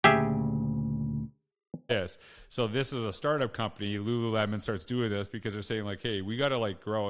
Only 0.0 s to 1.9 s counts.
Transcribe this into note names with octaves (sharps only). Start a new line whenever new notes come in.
D2 A#2 C#3 G4 G#4 E5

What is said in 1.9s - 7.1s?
this. So this is a startup company. Lululemon starts doing this because they're saying like, hey, we got to like grow.